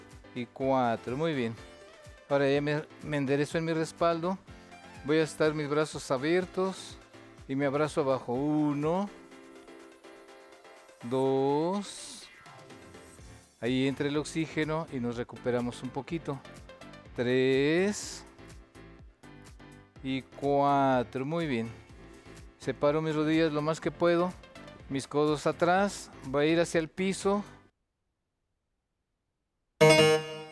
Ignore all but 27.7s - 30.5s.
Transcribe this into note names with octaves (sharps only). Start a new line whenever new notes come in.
D#3
D#4
D#3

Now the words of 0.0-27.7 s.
Y 4, muy bien. Ahora ya me, enderezo en mi respaldo. Voy a estar mis brazos abiertos y me abrazo abajo. 1, 2. Ahí entra el oxígeno y nos recuperamos un poquito. 3 y 4. Muy bien. Separo mis rodillas lo más que puedo mis codos atrás, voy a ir hacia el piso,